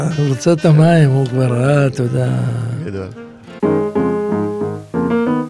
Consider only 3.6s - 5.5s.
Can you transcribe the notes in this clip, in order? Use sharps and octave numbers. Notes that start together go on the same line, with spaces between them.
F#2 D#3 G#3
F2 C#3 F3 G#3
G#2 F3
G#2 D#3
F2 C#3 F3 A#3
A#3
D#3 B3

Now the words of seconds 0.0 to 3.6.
הוא רוצה את המים, הוא כבר ראה, אתה יודע, גדול.